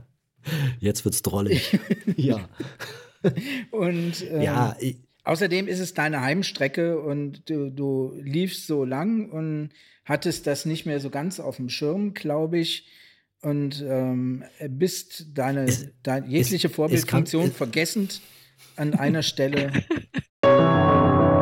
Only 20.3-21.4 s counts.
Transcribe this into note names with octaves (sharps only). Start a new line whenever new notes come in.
C3 C#5
E3
G1
F2
C3
E3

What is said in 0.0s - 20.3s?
Jetzt wird's drollig. ja. und ähm, Ja, Außerdem ist es deine Heimstrecke und du, du liefst so lang und hattest das nicht mehr so ganz auf dem Schirm, glaube ich. Und ähm, bist deine, Es- deine jegliche es- Vorbildfunktion es kann- vergessend an einer Stelle